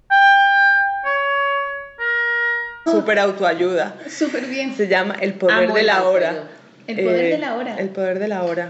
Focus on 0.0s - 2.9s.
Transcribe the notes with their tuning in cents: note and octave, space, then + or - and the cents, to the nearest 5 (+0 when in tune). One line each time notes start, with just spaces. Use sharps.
G5 +20
C#5 +20
A#4 +25